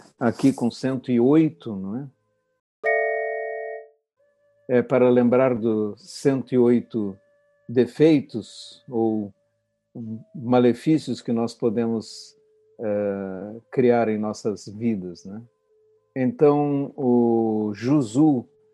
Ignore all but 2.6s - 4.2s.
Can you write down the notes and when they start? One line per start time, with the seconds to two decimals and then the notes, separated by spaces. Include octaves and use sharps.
2.84 A4 D5 E5 F5 A#6 C#7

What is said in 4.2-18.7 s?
É para lembrar dos 108 defeitos ou malefícios que nós podemos uh, criar em nossas vidas, né? Então, o Juzu